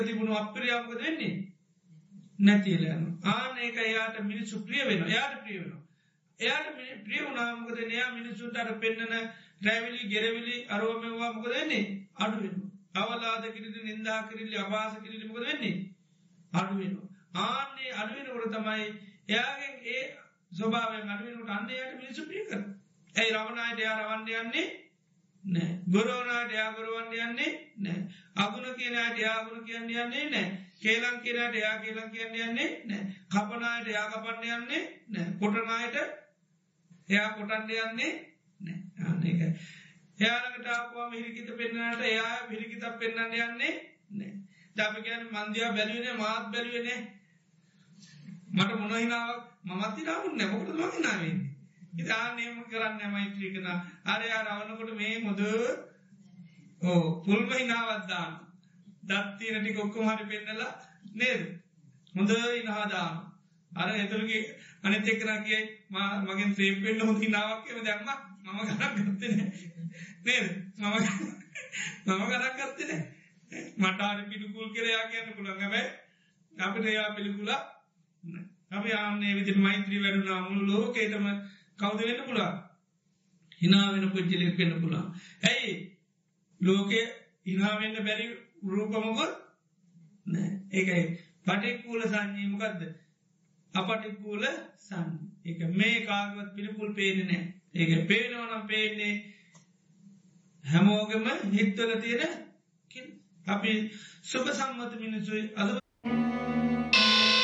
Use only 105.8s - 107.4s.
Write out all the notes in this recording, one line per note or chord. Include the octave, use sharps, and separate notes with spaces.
D#2 B3
G#3 A3 B4 C5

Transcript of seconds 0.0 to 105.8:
තිබුණු අප්‍රියාමක දෙන්නේ නැතිලයන ආන ඒක එයාට මිනිස්සු ප්‍රිය වෙන යාට ප්‍රිය වෙන එයාට ප්‍රිය වුණාමකද නයා මිනිස්සුන්ට අර පෙන්න්නන රැවිලි ගෙරවිලි අරුවමවා මොක දෙන්නේ අඩුවෙන අවලාද කිරිදි නින්දා කිරිල්ලි අවාස කිරිලි මොක වෙන්නේ? අඩුවෙන ආන්නේ අඩුවෙනකොට තමයි එයාගෙන් ඒ ස්වභාවෙන් අඩුවෙනට අන්නයට මිනිසු ප්‍රියක ඇයි රවණයට යා රවන්ඩ යන්නේ නෑ ගොරෝනාට යාගොරුවන්ඩ යන්නේ නෑ අගුණ කියනට යාගුණ කියන්න යන්නේ නෑ කේලං කියනට යා කියලං කියන්න යන්නේ නෑ කපනායට යා කපන්න යන්නේ නෑ කොටනායට එයා කොටන්ඩ යන්නේ නෑ අන්නේක එයාලකට ආපුවා මිරිකිත පෙන්න්නට එයා පිරිකිතක් පෙන්න්නට යන්නේ නෑ දප කියන්න මන්දයා බැලිවෙන මාත් බැලිවෙන මට මොනහිනාවක් මමත්ති රාමුන් නැමකට මහිනාවන්නේ ඉතානයම කරන්න මෛත්‍රීකන අරයා රවනකොට මේ මුොද? ඕ පුල්ම හිනාවත්දාන දත්තිනටි කොක්කොම හරි පෙන්නලා නේද? හොඳ ඉනහාදාන අර එතුරගේ අනත එක්කන කියයි මගෙන් සේපෙන්න්න හොඳ නාවක්කම දැම්ම. මම ගනක් ගත්තන නේද? මම මම ගනක් ගත්තන මටාර පිටුකුල් කරයා කියන්න පුළන්ගබැ අපිට එයා පිළිකුලා අපි ආනේ විදිට මෛත්‍රී වැඩුනා මුළු ලෝකේටම කවුද වෙන්න පුළා හිනාවෙන පුච්චිලෙක් වෙන්න පුළා ඇයි? ලෝකය හිනාවෙන්න බැරි රූපමකොත් නෑ. ඒකයි පටික්කූල සංජීමකක්ද අපටික්කූල සන් එක මේ කාගවත් පිළිපුල් පේන නෑ ඒක පේනවනම් පේන්නේ හැමෝගම හිත්වල තියෙන අපි සුප සම්මත මිනිසුයි අදප